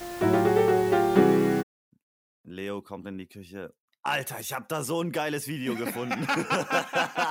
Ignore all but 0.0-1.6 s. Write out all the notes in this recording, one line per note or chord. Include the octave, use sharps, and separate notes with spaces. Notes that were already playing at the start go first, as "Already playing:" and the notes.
Already playing: F4
A2 F#3 E4 F#4
F4 G4
F#4 G#4
G4 A4
F#4 G#4
F4 G4
C3 E3 G3 F#4 G#4